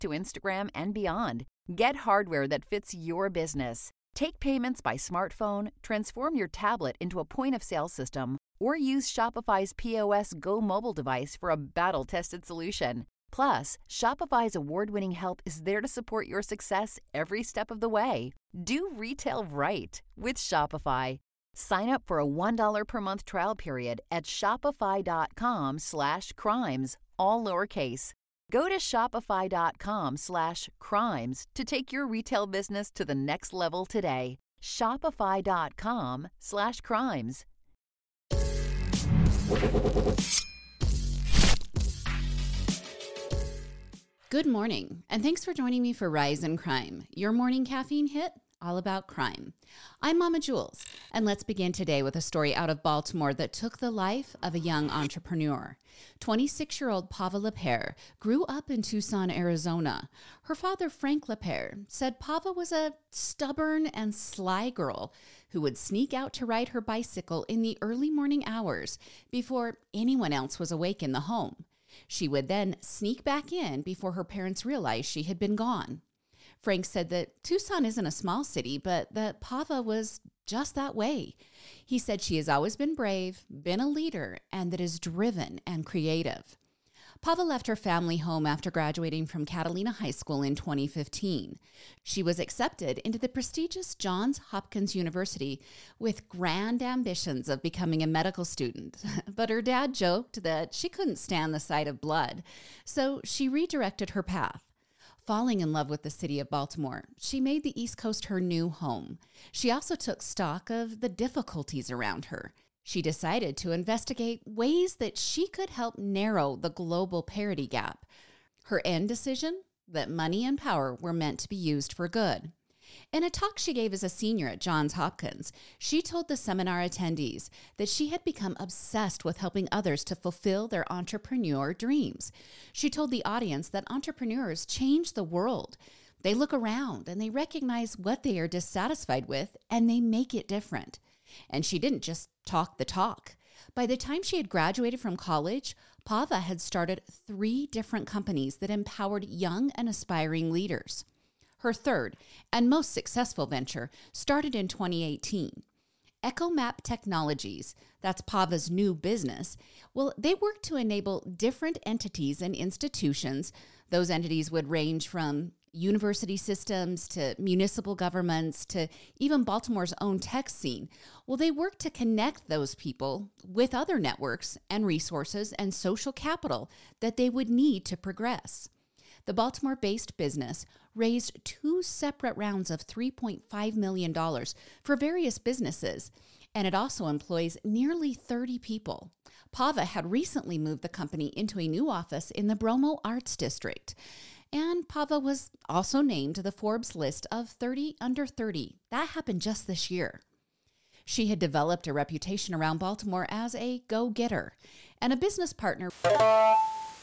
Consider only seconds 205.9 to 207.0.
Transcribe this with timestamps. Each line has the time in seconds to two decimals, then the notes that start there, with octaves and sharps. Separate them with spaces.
206.05 F3
206.10 G#3
206.15 D4
206.20 A3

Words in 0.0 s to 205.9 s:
to Instagram and beyond. Get hardware that fits your business. Take payments by smartphone, transform your tablet into a point of sale system, or use Shopify's POS Go mobile device for a battle tested solution. Plus, Shopify's award winning help is there to support your success every step of the way. Do retail right with Shopify. Sign up for a $1 per month trial period at shopify.com slash crimes, all lowercase. Go to shopify.com slash crimes to take your retail business to the next level today. Shopify.com slash crimes. Good morning, and thanks for joining me for Rise and Crime, your morning caffeine hit all about crime. I'm Mama Jules, and let's begin today with a story out of Baltimore that took the life of a young entrepreneur. 26 year old Pava Lapere grew up in Tucson, Arizona. Her father, Frank Lapere, said Pava was a stubborn and sly girl who would sneak out to ride her bicycle in the early morning hours before anyone else was awake in the home. She would then sneak back in before her parents realized she had been gone. Frank said that Tucson isn't a small city, but that Pava was just that way. He said she has always been brave, been a leader, and that is driven and creative. Pava left her family home after graduating from Catalina High School in 2015. She was accepted into the prestigious Johns Hopkins University with grand ambitions of becoming a medical student. But her dad joked that she couldn't stand the sight of blood, so she redirected her path. Falling in love with the city of Baltimore, she made the East Coast her new home. She also took stock of the difficulties around her. She decided to investigate ways that she could help narrow the global parity gap. Her end decision? That money and power were meant to be used for good. In a talk she gave as a senior at Johns Hopkins, she told the seminar attendees that she had become obsessed with helping others to fulfill their entrepreneur dreams. She told the audience that entrepreneurs change the world. They look around and they recognize what they are dissatisfied with and they make it different. And she didn't just talk the talk. By the time she had graduated from college, Pava had started three different companies that empowered young and aspiring leaders. Her third and most successful venture started in 2018. EcoMap Technologies, that's Pava's new business, well, they work to enable different entities and institutions. Those entities would range from university systems to municipal governments to even Baltimore's own tech scene. Well, they work to connect those people with other networks and resources and social capital that they would need to progress the Baltimore based business raised two separate rounds of $3.5 million for various businesses. and it also employs nearly 30 people. Pava had recently moved the company into a new office in the Bromo Arts District. And Pava was also named the Forbes list of 30 under 30. That happened just this year. She had developed a reputation around Baltimore as a go getter, and a business partner